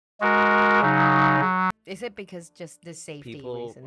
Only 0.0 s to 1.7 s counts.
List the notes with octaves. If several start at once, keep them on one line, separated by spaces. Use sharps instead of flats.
G#3 F#4 A#4
C#3 F#3 D#4
F#3